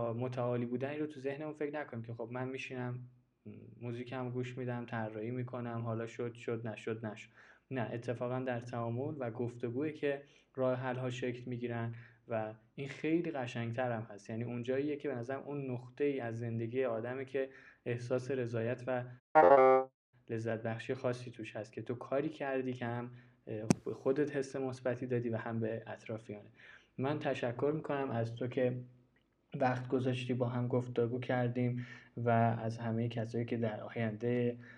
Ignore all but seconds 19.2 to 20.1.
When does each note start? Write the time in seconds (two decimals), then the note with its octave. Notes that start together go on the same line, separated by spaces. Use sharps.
19.35 D#3
19.42 F2
19.49 C#3
19.57 C3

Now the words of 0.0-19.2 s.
متعالی بودنی رو تو ذهنمون فکر نکنیم که خب من میشینم موزیکم گوش میدم طراحی می‌کنم حالا شد شد نشد نشد. نه اتفاقا در تعامل و گفتگویی که راه حل ها شکل می‌گیرن و این خیلی قشنگتر هم هست. یعنی اونجاییه که به نظرم اون نقطه ای از زندگی آدمه که احساس رضایت و